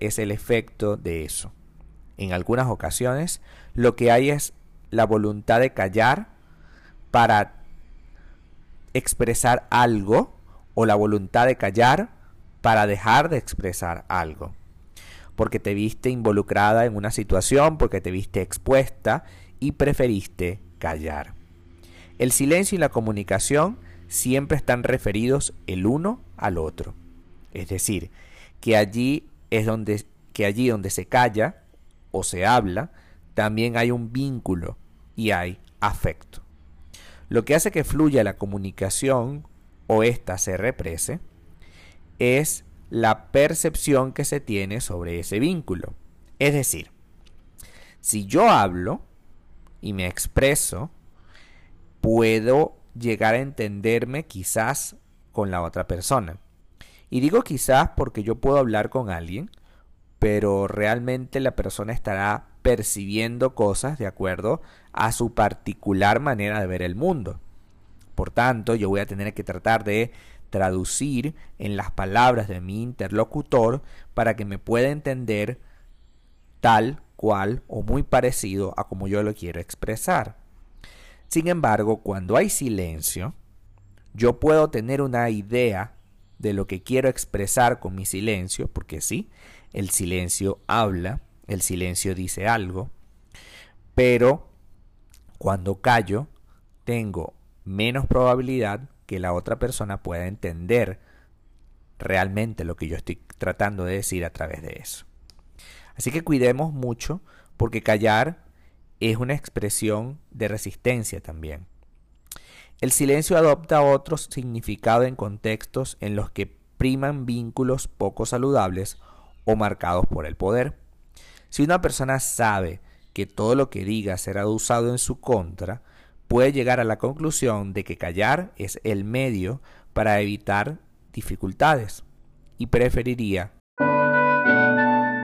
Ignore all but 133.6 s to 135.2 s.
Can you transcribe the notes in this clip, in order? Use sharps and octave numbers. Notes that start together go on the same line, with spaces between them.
D3 B3 D4 B4
B4
B2 A3 D4 F#5
A5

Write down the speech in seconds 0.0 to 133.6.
es el efecto de eso. En algunas ocasiones lo que hay es la voluntad de callar para expresar algo o la voluntad de callar para dejar de expresar algo. Porque te viste involucrada en una situación, porque te viste expuesta y preferiste callar. El silencio y la comunicación siempre están referidos el uno al otro. Es decir, que allí es donde que allí donde se calla o se habla, también hay un vínculo y hay afecto. Lo que hace que fluya la comunicación o ésta se represe, es la percepción que se tiene sobre ese vínculo. Es decir, si yo hablo y me expreso, puedo llegar a entenderme quizás con la otra persona. Y digo quizás porque yo puedo hablar con alguien, pero realmente la persona estará percibiendo cosas de acuerdo a su particular manera de ver el mundo. Por tanto, yo voy a tener que tratar de traducir en las palabras de mi interlocutor para que me pueda entender tal cual o muy parecido a como yo lo quiero expresar. Sin embargo, cuando hay silencio, yo puedo tener una idea de lo que quiero expresar con mi silencio, porque sí, el silencio habla, el silencio dice algo, pero cuando callo, tengo menos probabilidad que la otra persona pueda entender realmente lo que yo estoy tratando de decir a través de eso. Así que cuidemos mucho porque callar es una expresión de resistencia también. El silencio adopta otro significado en contextos en los que priman vínculos poco saludables o marcados por el poder. Si una persona sabe que todo lo que diga será usado en su contra, puede llegar a la conclusión de que callar es el medio para evitar dificultades y preferiría